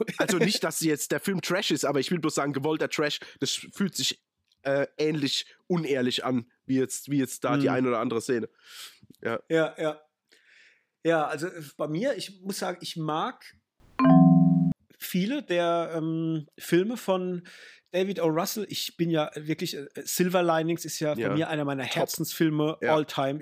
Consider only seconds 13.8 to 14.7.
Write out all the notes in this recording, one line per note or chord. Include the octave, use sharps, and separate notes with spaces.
C4
E3
F#3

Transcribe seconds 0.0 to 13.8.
Also nicht, dass jetzt der Film Trash ist, aber ich will bloß sagen, gewollter Trash, das fühlt sich äh, ähnlich unehrlich an, wie jetzt, wie jetzt da mhm. die eine oder andere Szene. Ja, ja. Ja, ja also äh, bei mir, ich muss sagen, ich mag